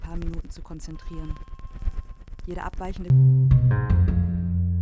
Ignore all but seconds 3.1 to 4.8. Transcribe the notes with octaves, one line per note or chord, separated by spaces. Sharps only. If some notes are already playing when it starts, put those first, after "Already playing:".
Already playing: C3
B2
G#2
F2
F2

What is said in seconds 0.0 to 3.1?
paar Minuten zu konzentrieren. Jede abweichende